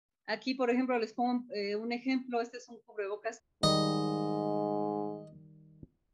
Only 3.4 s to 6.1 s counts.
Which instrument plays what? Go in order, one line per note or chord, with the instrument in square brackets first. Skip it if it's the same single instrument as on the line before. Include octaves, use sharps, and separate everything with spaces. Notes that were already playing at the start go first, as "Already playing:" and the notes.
[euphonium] G#2 [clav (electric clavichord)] D#3 G3 [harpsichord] D#5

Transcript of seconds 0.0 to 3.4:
Aquí, por ejemplo, les pongo eh, un ejemplo. Este es un cubrebocas